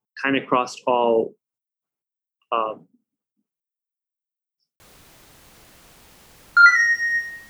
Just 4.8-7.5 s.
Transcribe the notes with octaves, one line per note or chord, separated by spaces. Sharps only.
F6
B6
A#6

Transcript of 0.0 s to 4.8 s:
kind of crossed all um,